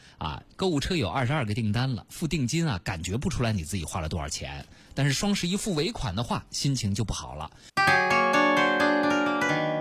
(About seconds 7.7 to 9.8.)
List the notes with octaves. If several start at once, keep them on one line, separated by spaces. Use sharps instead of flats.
G4
F#3 G#4
A#3 C#5
D4 C#5
F#3 C5
D4 G#4
D4
A#4
A#3
B4
D#3